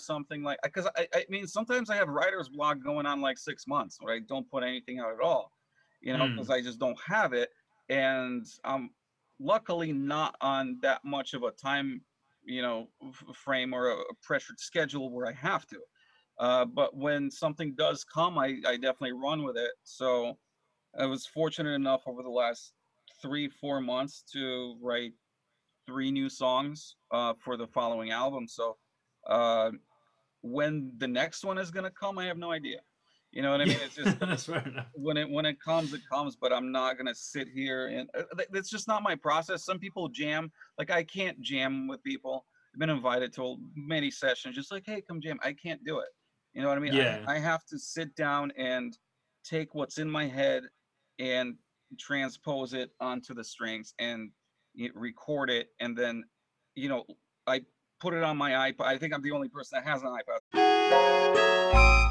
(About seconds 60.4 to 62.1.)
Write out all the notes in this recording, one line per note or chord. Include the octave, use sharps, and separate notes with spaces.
E4 F#4 G#4 F#5
F#3 C5 F5 A#5
A4 E5 A#5 D#6 G#6
A1 G5 C6 D#6 E6 D7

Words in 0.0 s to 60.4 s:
something like because I, I mean sometimes I have writer's block going on like six months where I don't put anything out at all, you know, Hmm. because I just don't have it, and I'm luckily not on that much of a time, you know, frame or a, a pressured schedule where I have to. Uh, but when something does come, I, I definitely run with it. So I was fortunate enough over the last three, four months to write three new songs uh, for the following album. So uh, when the next one is going to come, I have no idea. You know what I mean? It's just that's fair enough. when it when it comes, it comes. But I'm not gonna sit here and uh, th- that's just not my process. Some people jam. Like I can't jam with people. I've been invited to many sessions, just like, hey, come jam. I can't do it. You know what I mean? I- Yeah. I, have to sit down and take what's in my head and transpose it onto the strings and record it, and then, you know, I put it on my iPod. I think I'm the only person that has an iPod